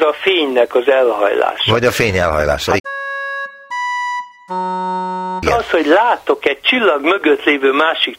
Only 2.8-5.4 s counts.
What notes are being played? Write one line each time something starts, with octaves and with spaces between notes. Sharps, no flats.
C#5
B5
F#3